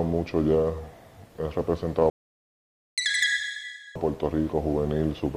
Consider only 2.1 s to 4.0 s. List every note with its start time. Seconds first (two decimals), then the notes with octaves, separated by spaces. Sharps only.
2.98 B6
3.06 G#6
3.14 B6
3.22 G#6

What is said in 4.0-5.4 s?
a Puerto Rico, juvenil,